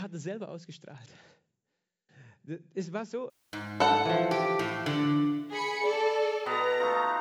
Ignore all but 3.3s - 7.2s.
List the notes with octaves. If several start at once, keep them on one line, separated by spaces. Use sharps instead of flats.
G#2
A4 F#5
E3 F3
G4
A2
D3
G#4 B5 C#7
A4 D5
B2 B3 D5 A#5
A3 D#4 F4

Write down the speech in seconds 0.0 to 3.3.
hat es selber ausgestrahlt. Es war so